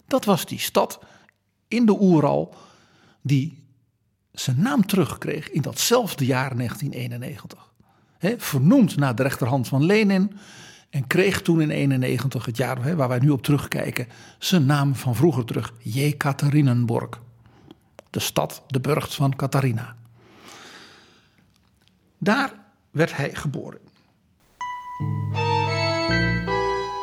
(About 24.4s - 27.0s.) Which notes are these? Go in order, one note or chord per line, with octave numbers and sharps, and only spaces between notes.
B5
G#2 D3
D#4 A#4 A5
E4 E5 C#7
A#1 G6 B6
G4 B4 G#5 B5